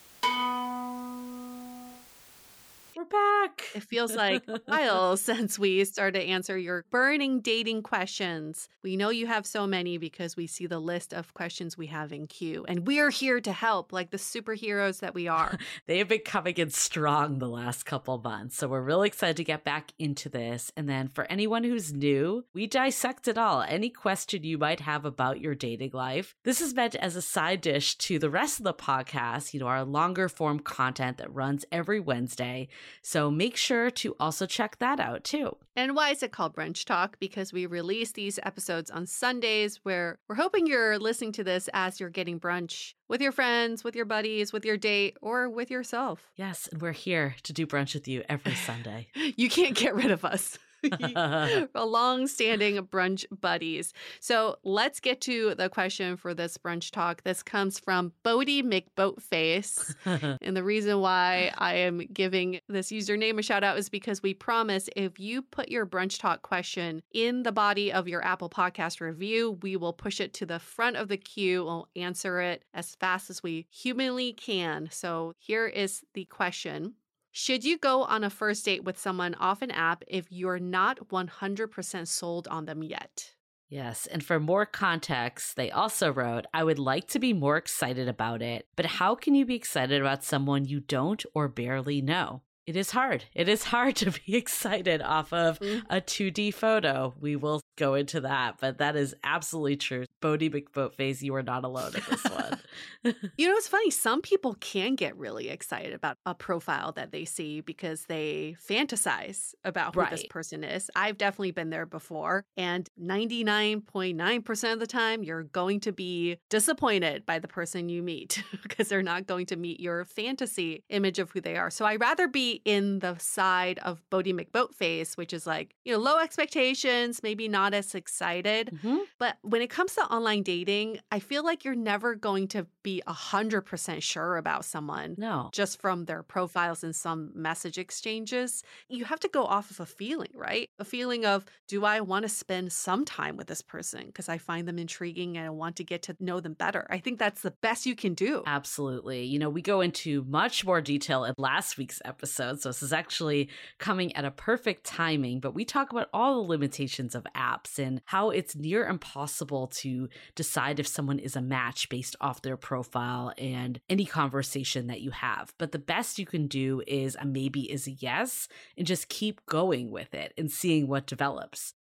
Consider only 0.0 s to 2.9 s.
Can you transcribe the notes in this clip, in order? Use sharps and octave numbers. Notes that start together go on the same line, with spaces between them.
B3 B5 C#7